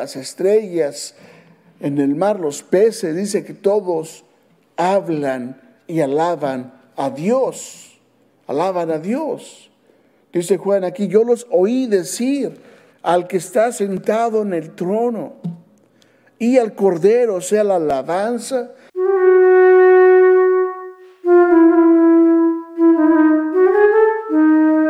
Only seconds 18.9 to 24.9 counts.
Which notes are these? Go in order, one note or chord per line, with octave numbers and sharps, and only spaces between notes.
F#4
G4
F#4
F4
E4
F4
E4
E4
D#4
E4
D#4
F#4
G4
G#4
A4
D#4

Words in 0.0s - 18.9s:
las estrellas, en el mar los peces, dice que todos hablan y alaban a Dios, alaban a Dios. Dice Juan aquí, yo los oí decir al que está sentado en el trono y al Cordero, sea, la alabanza